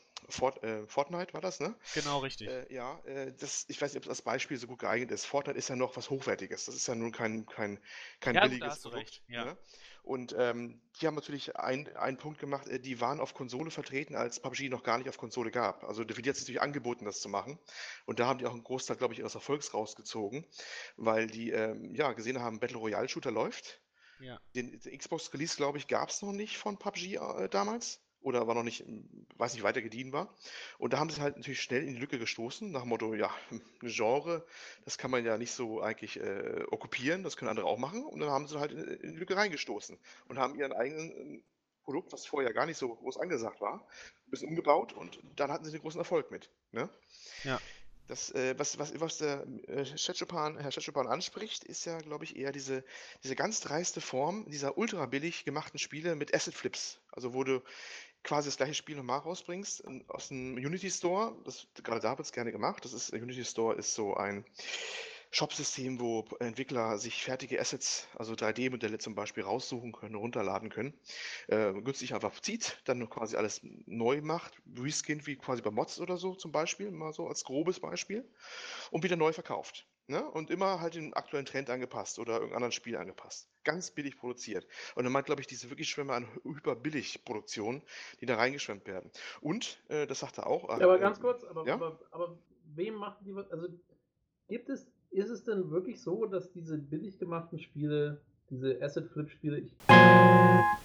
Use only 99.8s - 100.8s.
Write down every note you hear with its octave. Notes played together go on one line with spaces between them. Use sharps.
A#2 F3 F#3 G#5 C6 G#6